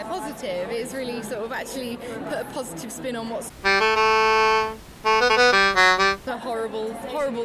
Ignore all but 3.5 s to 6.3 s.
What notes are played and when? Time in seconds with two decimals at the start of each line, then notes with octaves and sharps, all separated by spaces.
3.65 G3
3.81 A3
3.96 A3
5.06 A3
5.21 B3
5.30 A3
5.37 B3
5.53 G3
5.76 F#3
5.99 G3